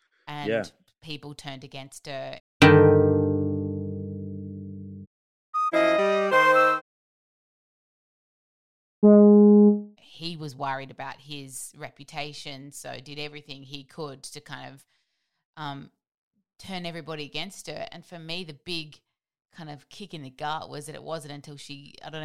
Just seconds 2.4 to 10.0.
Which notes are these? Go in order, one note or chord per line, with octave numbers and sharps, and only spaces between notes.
G2 D3 D#3 G4 G5
D#6
F#2 F3 E4 D#5
G3
D#3 C5 C6
E6
G#3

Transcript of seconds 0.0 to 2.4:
And Yeah. people turned against her.